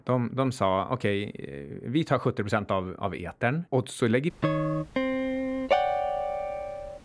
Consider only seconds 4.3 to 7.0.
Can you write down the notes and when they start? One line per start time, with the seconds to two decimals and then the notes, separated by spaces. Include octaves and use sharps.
4.44 D#3 C#5
4.96 C4
5.71 C#5 D5 F#5 G5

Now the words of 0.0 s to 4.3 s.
De, de sa okej, okay, vi tar 70 procent av, av etern och så lägger